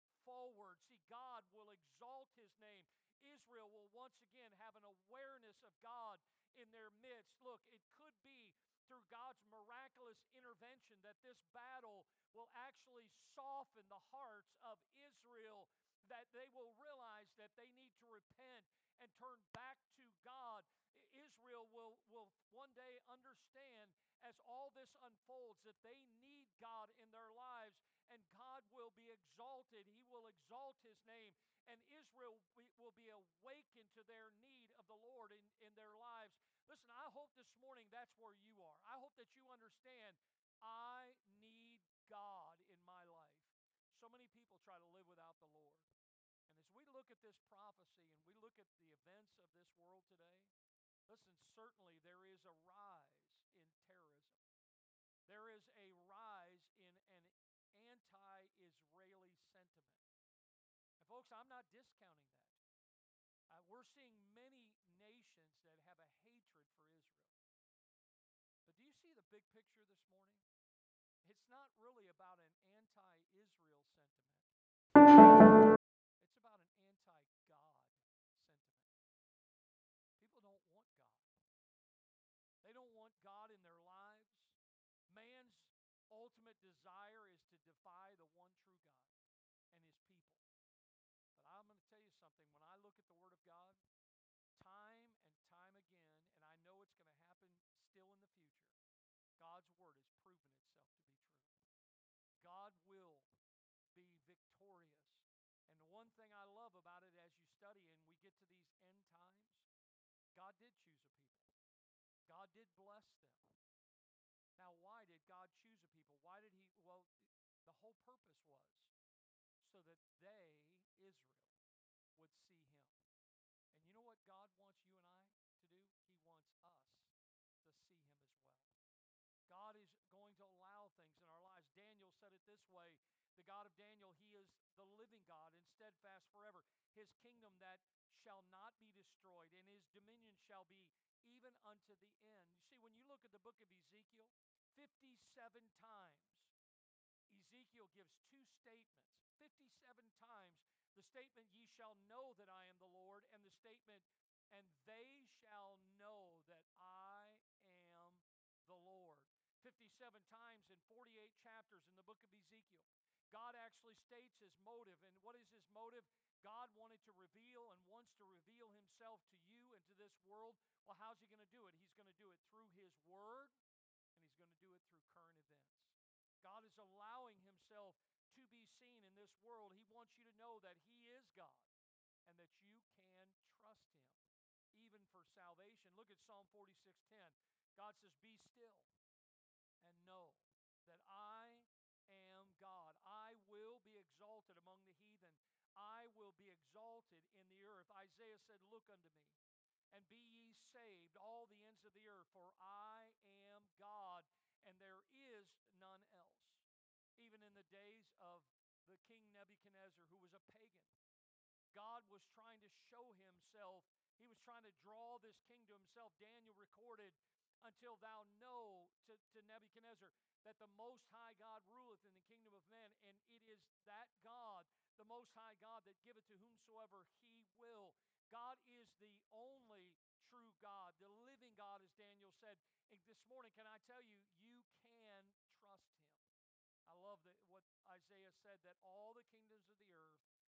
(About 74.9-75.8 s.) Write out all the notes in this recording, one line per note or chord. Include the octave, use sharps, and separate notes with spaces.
D4
A3
A3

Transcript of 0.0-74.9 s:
forward. See, God will exalt his name. Israel will once again have an awareness of God in their midst. Look, it could be through God's miraculous intervention that this battle will actually soften the hearts of Israel, that they will realize that they need to repent and turn back to God. Israel will, will one day understand as all this unfolds that they need God in their lives and God will be exalted. He will exalt His name and Israel will be awakened to their need of the Lord in, in their lives. Listen, I hope this morning that's where you are. I hope that you understand I need God in my life. So many people try to live without the Lord. And as we look at this prophecy and we look at the events of this world today, listen, certainly there is a rise in terrorism. There is a rise in an anti Israeli sentiment. And, folks, I'm not discounting that. Uh, we're seeing many nations that have a hatred for Israel. But do you see the big picture this morning? It's not really about an anti Israel sentiment,